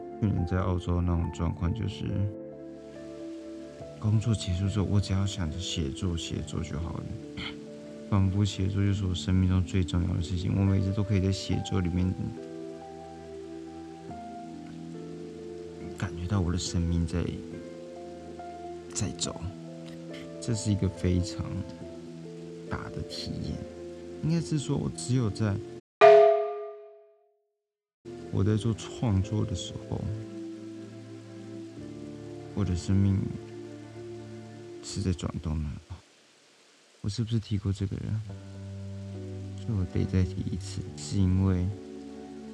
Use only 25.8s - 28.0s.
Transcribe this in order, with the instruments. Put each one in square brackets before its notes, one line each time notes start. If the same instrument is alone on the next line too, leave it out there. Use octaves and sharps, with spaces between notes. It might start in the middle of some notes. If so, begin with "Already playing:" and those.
[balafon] G#4 E5 F5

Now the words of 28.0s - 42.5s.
我在做创作的时候，我的生命是在转动的。我是不是提过这个人？我得再提一次，是因为